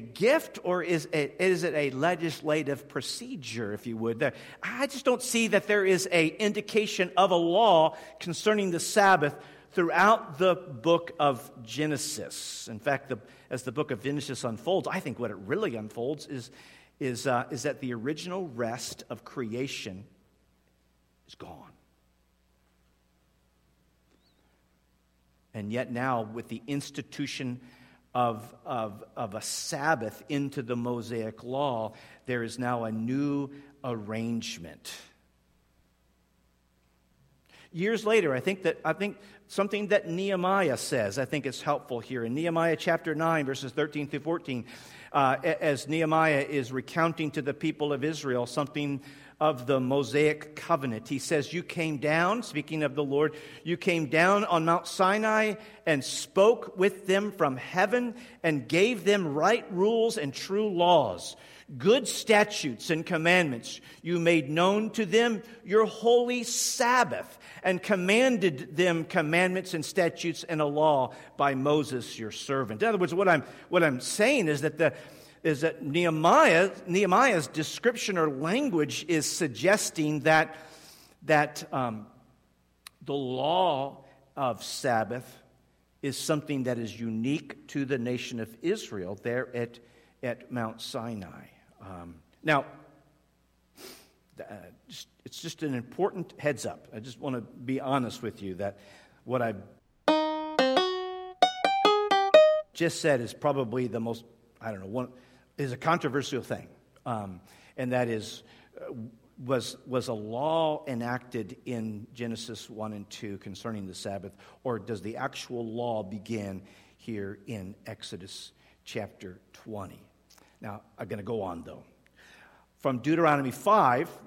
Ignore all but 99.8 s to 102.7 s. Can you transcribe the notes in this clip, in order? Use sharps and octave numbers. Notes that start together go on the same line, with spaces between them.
D#4
C4
F#4
F#5
G5
G#4
G4
D#5